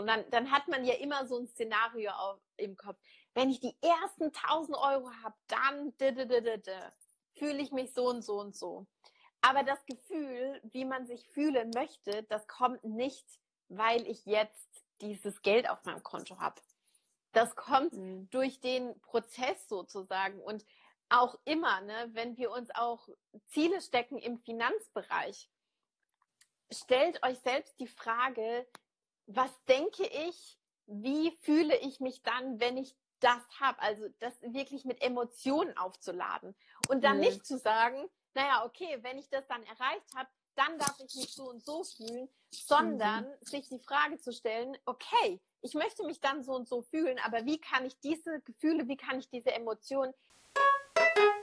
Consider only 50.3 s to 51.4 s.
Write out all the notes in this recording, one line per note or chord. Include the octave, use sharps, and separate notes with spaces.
C#5
E5
G#4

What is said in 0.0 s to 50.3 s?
Und dann, dann hat man ja immer so ein Szenario auf, im Kopf. Wenn ich die ersten 1000 Euro habe, dann fühle ich mich so und so und so. Aber das Gefühl, wie man sich fühlen möchte, das kommt nicht, weil ich jetzt dieses Geld auf meinem Konto habe. Das kommt mhm. durch den Prozess sozusagen. Und auch immer, ne, wenn wir uns auch Ziele stecken im Finanzbereich, stellt euch selbst die Frage, was denke ich, wie fühle ich mich dann, wenn ich das habe? Also das wirklich mit Emotionen aufzuladen und dann mhm. nicht zu sagen, naja, okay, wenn ich das dann erreicht habe, dann darf ich mich so und so fühlen, sondern mhm. sich die Frage zu stellen, okay, ich möchte mich dann so und so fühlen, aber wie kann ich diese Gefühle, wie kann ich diese Emotionen